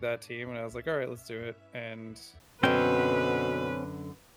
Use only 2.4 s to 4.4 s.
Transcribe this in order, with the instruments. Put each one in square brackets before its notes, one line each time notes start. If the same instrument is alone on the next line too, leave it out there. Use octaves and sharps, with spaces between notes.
[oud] F#2 D3 [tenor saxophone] B2 [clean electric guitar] C4 C#4 G5 [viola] B4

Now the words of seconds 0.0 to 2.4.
that team and I was like, all right, let's do it, and